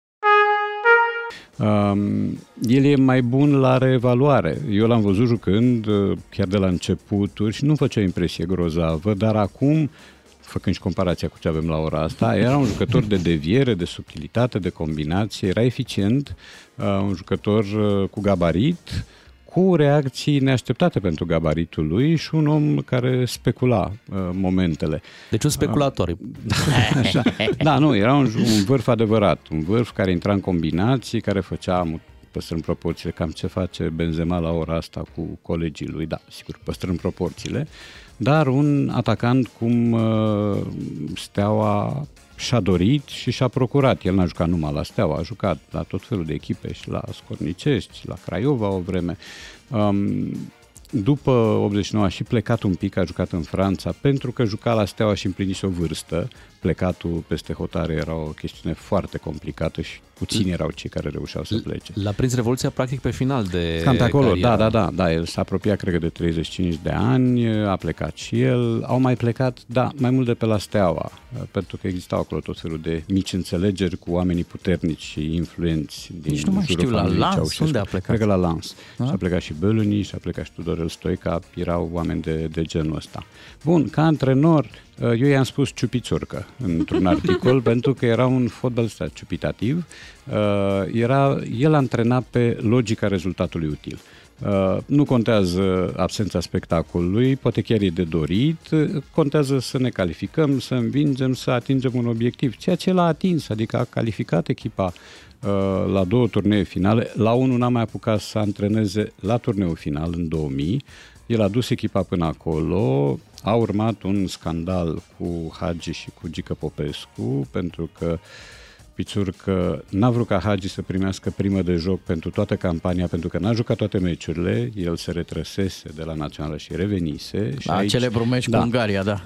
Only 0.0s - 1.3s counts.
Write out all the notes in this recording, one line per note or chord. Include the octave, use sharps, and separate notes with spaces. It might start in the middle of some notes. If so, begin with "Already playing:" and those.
G#4
A#4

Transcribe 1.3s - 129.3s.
Um, el e mai bun la reevaluare. Eu l-am văzut jucând uh, chiar de la începuturi și nu făcea impresie grozavă, dar acum, făcând și comparația cu ce avem la ora asta, era un jucător de deviere, de subtilitate, de combinație, era eficient, uh, un jucător uh, cu gabarit, cu reacții neașteptate pentru gabaritul lui și un om care specula uh, momentele. Deci un speculator. Așa. Da, nu, era un, un vârf adevărat, un vârf care intra în combinații, care făcea păstrând proporțiile, cam ce face Benzema la ora asta cu colegii lui, da, sigur, păstrând proporțiile, dar un atacant cum uh, Steaua și-a dorit și și-a procurat. El n-a jucat numai la Steaua, a jucat la tot felul de echipe și la Scornicești, la Craiova o vreme. Um, după 89 a și plecat un pic, a jucat în Franța, pentru că juca la Steaua și împlinise o vârstă. Plecatul peste hotare era o chestiune foarte complicată și puțini erau cei care reușeau să plece. L-a prins Revoluția practic pe final de Cam pe acolo, carieră. da, da, da, da, el s-a apropiat, cred că, de 35 de ani, a plecat și el, au mai plecat, da, mai mult de pe la Steaua, pentru că existau acolo tot felul de mici înțelegeri cu oamenii puternici și influenți din Nici nu mai jurul știu, la familiei Lens, Ceaușescu. unde a plecat? Cred că la Lans. A? Și a plecat și Băluni, și a plecat și Tudorel Stoica, erau oameni de, de genul ăsta. Bun, ca antrenor, eu i-am spus ciupițurcă într-un articol, pentru că era un fotbalista ciupitativ. Era, el antrena pe logica rezultatului util. Uh, nu contează absența spectacolului, poate chiar e de dorit, uh, contează să ne calificăm, să învingem, să atingem un obiectiv, ceea ce l-a atins, adică a calificat echipa uh, la două turnee finale, la unul n-a mai apucat să antreneze la turneul final în 2000, el a dus echipa până acolo, a urmat un scandal cu Hagi și cu Gică Popescu, pentru că Pițurcă n-a vrut ca Hagi să primească primă de joc pentru toată campania, pentru că n-a jucat toate meciurile, el se retrăsese de la Națională și revenise. Și La aici, cele meci cu Ungaria, da.